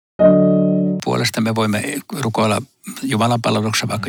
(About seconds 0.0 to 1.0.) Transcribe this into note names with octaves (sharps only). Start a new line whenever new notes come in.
D3 F#3 D#5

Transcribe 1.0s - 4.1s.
puolesta, me voimme rukoilla Jumalan palveluksessa vaikka